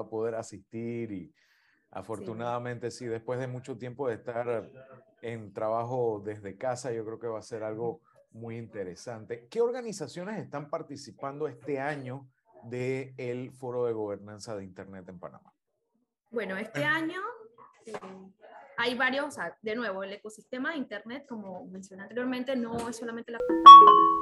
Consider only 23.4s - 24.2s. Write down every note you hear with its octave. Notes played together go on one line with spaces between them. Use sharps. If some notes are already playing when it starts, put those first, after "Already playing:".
Already playing: B4
E4
E4 C#6
G#4
C6
E4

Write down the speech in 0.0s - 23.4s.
a poder asistir y Afortunadamente, sí. después de mucho tiempo de estar en trabajo desde casa, yo creo que va a ser algo muy interesante. ¿Qué organizaciones están participando este año del el Foro de Gobernanza de Internet en Panamá? Bueno, este año eh, hay varios, de nuevo, el ecosistema de Internet, como mencioné anteriormente, no es solamente la